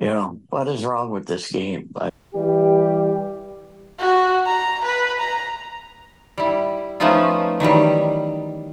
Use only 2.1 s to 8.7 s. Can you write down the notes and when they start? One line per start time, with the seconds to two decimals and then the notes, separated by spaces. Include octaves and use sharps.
2.34 E3 G3 G4
3.99 F#4
4.46 A#5
4.85 B4
5.20 A#5
6.38 G3 E4
7.00 F3 A3 B3 C#4 D#4 F4
7.60 D#3 E3 F#3 G3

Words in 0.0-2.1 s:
You know what is wrong with this game? I